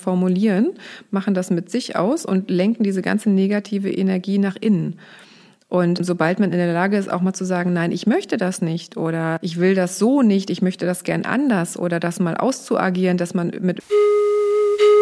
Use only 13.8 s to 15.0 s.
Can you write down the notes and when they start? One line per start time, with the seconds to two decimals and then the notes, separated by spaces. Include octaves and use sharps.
13.90 G#4
14.78 G#4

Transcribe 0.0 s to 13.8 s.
formulieren, machen das mit sich aus und lenken diese ganze negative Energie nach innen. Und sobald man in der Lage ist, auch mal zu sagen, nein, ich möchte das nicht oder ich will das so nicht, ich möchte das gern anders oder das mal auszuagieren, dass man mit